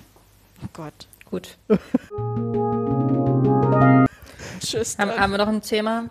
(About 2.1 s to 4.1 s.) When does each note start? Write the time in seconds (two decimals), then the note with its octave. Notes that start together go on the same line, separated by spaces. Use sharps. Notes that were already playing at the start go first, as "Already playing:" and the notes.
Already playing: G#4
2.18 A#2
2.36 A#3
2.54 A#3 G#4
2.72 A#3
2.87 C3 C#4
3.00 D#4
3.09 C#4
3.14 F4
3.26 C3 G4
3.44 G3 G#4
3.63 C3 A#4
3.72 D#5
3.80 C3 F5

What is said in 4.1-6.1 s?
Tschüss. Haben, haben wir noch ein Thema?